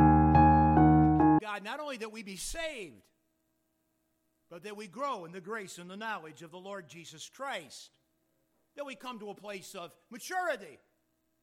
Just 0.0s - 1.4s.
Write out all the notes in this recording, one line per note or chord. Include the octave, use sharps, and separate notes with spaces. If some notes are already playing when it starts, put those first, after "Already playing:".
Already playing: D#2 G#5
D#2 G#5
D#3 F#5
D#3 G#5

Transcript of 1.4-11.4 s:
God not only that we be saved, but that we grow in the grace and the knowledge of the Lord Jesus Christ. That we come to a place of maturity.